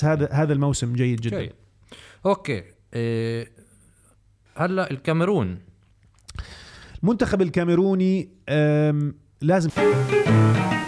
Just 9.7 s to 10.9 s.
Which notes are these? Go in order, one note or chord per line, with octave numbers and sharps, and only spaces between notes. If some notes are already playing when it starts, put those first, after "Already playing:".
G3 D4 G#4
C3
G4 G#4
A2 D3 E3
D#3 F#3
D#4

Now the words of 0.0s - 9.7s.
هذا هذا الموسم جيد جدا. جيد. أوكي. إيه هلا الكاميرون. المنتخب الكاميروني لازم